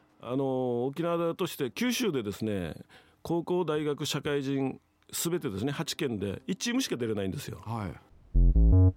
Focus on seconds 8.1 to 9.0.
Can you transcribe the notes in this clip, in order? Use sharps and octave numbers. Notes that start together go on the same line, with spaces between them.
F1
A1
F#2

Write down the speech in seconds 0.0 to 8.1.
あの沖縄として九州でですね高校大学社会人 すべてですね8県で1チームしか出れないんですよ、はい、